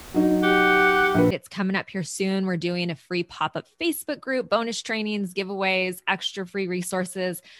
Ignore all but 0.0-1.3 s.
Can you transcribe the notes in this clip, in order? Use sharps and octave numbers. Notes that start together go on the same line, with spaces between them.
F#3 D#4
G4 F#5
A#1 B4